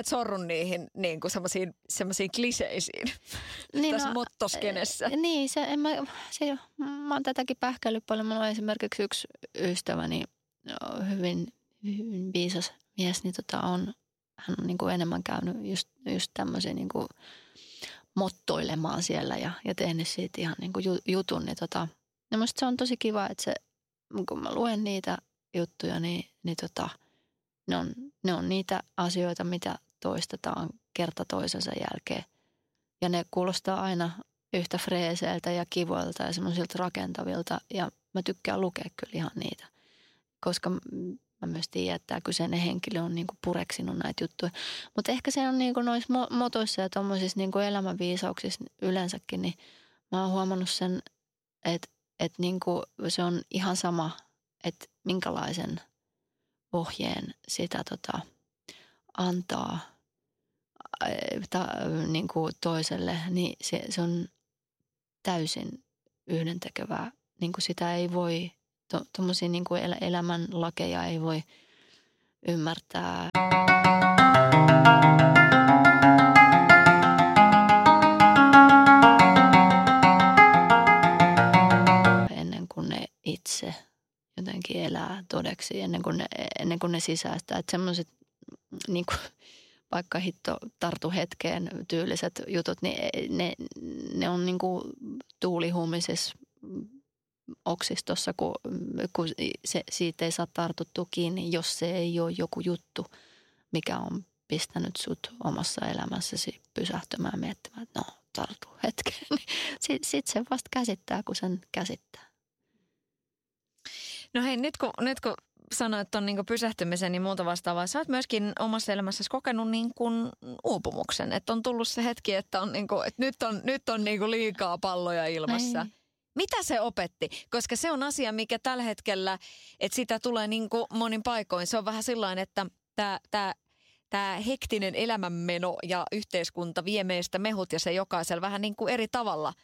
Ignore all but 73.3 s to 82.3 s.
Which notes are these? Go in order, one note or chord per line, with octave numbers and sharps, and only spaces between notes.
F#3
F#3
F#4
F#3
F#4
C4
C3
D#3
C3
A#3
D#3
C3
F4
C4
C#3
F4
C#3
C4
G#4
F3
F4
F3
C4
F3
G#3
G#3
G#3
D#4
D#4
G#3
C#4
C#4
C#4
C#4
A#3
F#3
C4
F#3
C4
C4
F#3
C4
G#4
F3
A#3
G#4
F3
F3
A#2
F#3
A#2
F#3
A#2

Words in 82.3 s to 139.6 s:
ennen kuin ne itse jotenkin elää todeksi, ennen kuin ne, ennen kuin ne sisäistää. Että semmoiset niin kuin, vaikka hitto tartu hetkeen tyyliset jutut, niin ne, ne on niin kuin tuulihuumisessa oksistossa, kun, kun se, siitä ei saa tartuttua kiinni, jos se ei ole joku juttu, mikä on pistänyt sut omassa elämässäsi pysähtymään miettimään, että no tartu hetkeen. Sitten sit se vasta käsittää, kun sen käsittää. No hei, nyt kun, nyt kun sanoit tuon niin pysähtymisen niin muuta vastaavaa, sä oot myöskin omassa elämässäsi kokenut niin kuin uupumuksen. Että on tullut se hetki, että, on niin kuin, että nyt on, nyt on niin kuin liikaa palloja ilmassa. Ei. Mitä se opetti? Koska se on asia, mikä tällä hetkellä, että sitä tulee niin kuin monin paikoin. Se on vähän sillain, että tämä, tämä, hektinen elämänmeno ja yhteiskunta vie meistä mehut ja se jokaisella vähän niin kuin eri tavalla